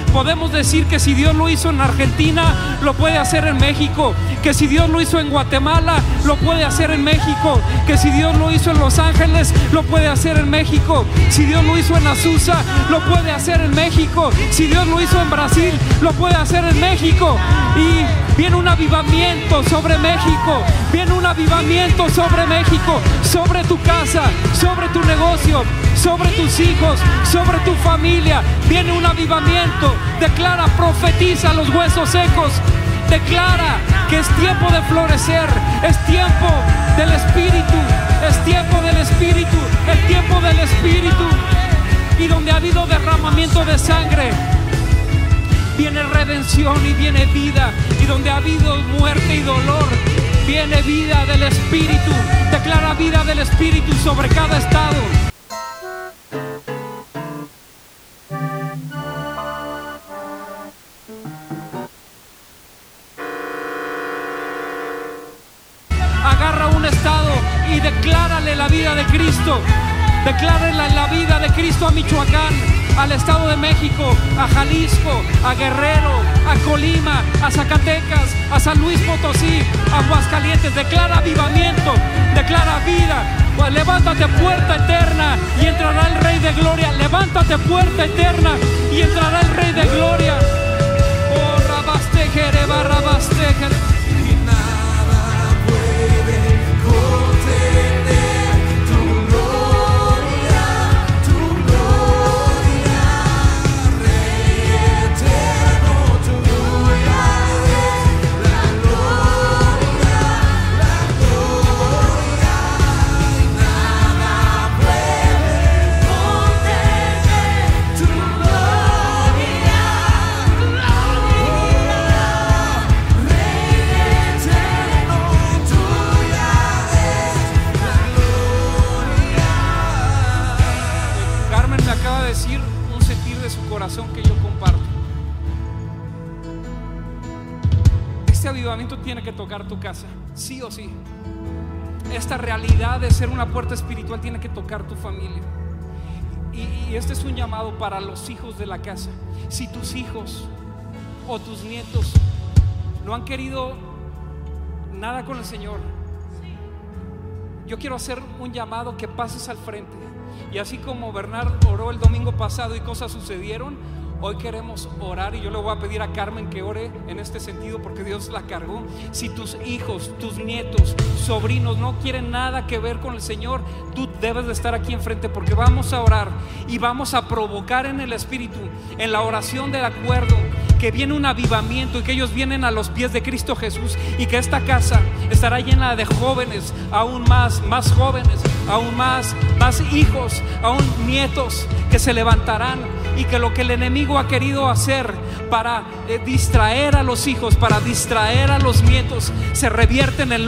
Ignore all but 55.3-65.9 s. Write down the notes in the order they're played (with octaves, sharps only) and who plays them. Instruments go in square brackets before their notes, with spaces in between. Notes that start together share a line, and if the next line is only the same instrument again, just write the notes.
[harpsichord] C5 E5 [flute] A#5
[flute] F#4
[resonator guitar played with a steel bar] A2 C#3 C4 A4 D#5
C#3 G#3 B3 A4 B4
D3 E3 A#3
[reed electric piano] D3 D#3 C4 [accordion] G4 D5
[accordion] D2 D4 F#6
[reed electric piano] E5 C6 D#6
[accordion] G3 G#3 D4
[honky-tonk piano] A3
D#3
G#2 D#3 E3
A#1 E2 B2 F#4 D5 A#5
[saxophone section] D3 D#3 F#3 F4 A#4 B4